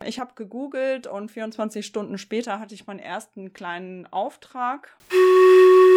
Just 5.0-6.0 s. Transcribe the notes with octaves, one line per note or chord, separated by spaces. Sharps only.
F#4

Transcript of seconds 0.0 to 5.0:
Ich habe gegoogelt und 24 Stunden später hatte ich meinen ersten kleinen Auftrag.